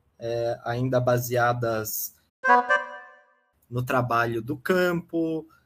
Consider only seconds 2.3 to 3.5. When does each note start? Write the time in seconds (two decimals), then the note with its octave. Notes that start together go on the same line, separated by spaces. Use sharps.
2.44 C5
2.48 B3 B4 C#5
2.69 C5 D5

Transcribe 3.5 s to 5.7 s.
no trabalho do campo,